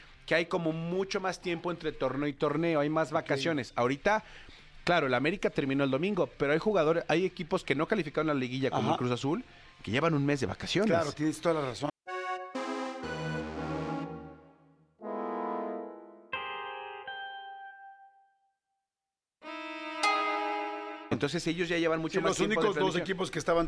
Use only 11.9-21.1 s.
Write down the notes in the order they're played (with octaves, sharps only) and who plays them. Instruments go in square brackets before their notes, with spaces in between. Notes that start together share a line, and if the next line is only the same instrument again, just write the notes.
[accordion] F#4 C#5 F#5
[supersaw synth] C4 [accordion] E4 G#4
[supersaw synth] D#2 [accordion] B4 F#6
[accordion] D#3 E3 C#4
[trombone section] G#3 A3 B3 E4 F4 A#4
[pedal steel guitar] G4 G#4 A#4 C5
G5
[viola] D#4 E4
[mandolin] G#4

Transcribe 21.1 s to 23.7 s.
Entonces ellos ya llevan mucho Sí, más los tiempo de únicos dos equipos que estaban